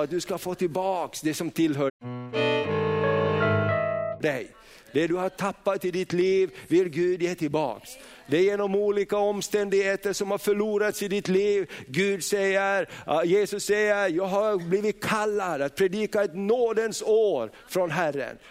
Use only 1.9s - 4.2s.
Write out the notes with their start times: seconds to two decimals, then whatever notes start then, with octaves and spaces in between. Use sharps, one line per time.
2.02 B2
2.33 B2 D4 A4 D#5
2.66 G2 D#3 G#3 A4
3.04 C#5
3.40 G#2 E5 F6
3.69 D#5 E5